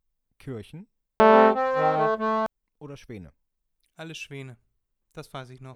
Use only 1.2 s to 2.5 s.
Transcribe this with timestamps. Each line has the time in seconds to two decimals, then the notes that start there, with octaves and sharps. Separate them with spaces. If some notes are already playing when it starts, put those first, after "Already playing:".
Already playing: G3 A3
1.33 C4
1.54 C4
1.76 D#3
1.97 A3
2.18 A3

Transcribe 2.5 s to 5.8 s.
oder Schwäne. Alles Schwäne. Das weiß ich noch.